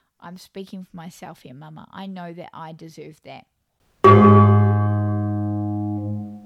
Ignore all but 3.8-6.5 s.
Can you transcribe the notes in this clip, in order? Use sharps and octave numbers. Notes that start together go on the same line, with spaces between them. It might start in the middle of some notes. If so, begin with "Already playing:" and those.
G#2 G4